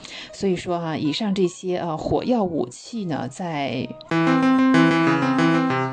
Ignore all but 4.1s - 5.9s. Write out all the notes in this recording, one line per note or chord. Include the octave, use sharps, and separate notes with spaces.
E3
C4
C4
C4
E3
E3
C#3
C4
E3
C4
C3